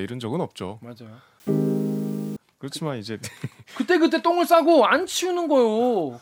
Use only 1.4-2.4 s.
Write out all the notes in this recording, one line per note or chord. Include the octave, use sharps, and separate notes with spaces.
D#3 G#3 C4 G4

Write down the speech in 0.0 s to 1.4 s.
이런 적은 없죠. 맞아요.